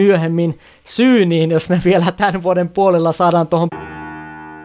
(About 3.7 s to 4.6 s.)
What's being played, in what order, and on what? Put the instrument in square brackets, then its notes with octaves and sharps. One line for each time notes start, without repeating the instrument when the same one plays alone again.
[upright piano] D#2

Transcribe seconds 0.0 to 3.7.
myöhemmin syyniin, jos ne vielä tämän vuoden puolella saadaan tuohon